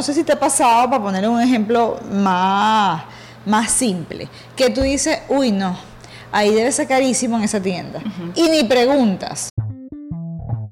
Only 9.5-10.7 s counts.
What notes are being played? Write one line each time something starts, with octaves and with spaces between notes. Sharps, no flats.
G#2
C4
D4
E3
D1
G#2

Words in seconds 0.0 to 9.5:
sé si te ha pasado, para poner un ejemplo más, más simple, que tú dices, uy, no, ahí debe ser carísimo en esa tienda. Y ni preguntas.